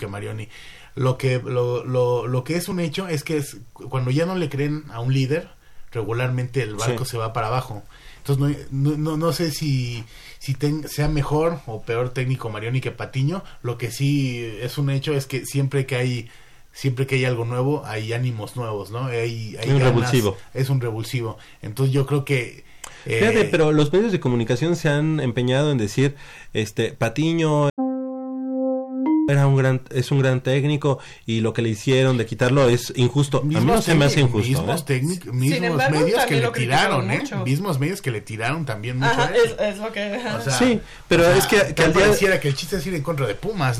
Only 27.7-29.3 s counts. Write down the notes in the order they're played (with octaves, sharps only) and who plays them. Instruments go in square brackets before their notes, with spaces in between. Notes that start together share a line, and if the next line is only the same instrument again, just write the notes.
[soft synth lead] C4
[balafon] D#4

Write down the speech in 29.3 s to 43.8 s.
era un gran, es un gran técnico y lo que le hicieron de quitarlo es injusto. a mí no se me hace injusto. Mismos, ¿eh? mismos embargo, medios que le tiraron, ¿eh? mucho. Mismos medios que le tiraron también mucho. Ajá, ¿eh? es, es lo que... O sea, Sí, pero o sea, es que- al día- pareciera que el chiste es ir en contra de Pumas,